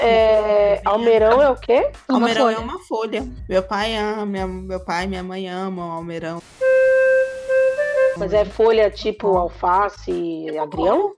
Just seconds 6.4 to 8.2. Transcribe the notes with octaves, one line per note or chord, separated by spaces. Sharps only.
C5
C5
D5
C5